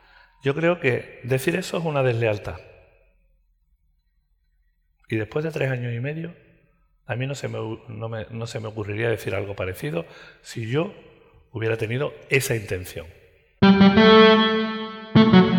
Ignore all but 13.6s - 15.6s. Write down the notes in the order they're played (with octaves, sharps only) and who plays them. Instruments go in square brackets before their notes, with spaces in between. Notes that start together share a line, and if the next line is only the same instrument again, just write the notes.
[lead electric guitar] G3
G3
A3
A3
F#3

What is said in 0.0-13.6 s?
Yo creo que decir eso es una deslealtad. Y después de tres años y medio, a mí no se me, no, no se me ocurriría decir algo parecido si yo hubiera tenido esa intención.